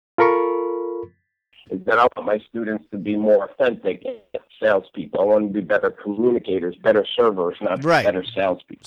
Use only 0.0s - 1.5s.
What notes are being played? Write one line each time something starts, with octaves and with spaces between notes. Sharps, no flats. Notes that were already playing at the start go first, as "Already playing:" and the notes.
F4 A4 A#4 B5 C#6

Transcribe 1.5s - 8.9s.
is that I want my students to be more authentic salespeople. I want them to be better communicators, better servers, not Right. better salespeople.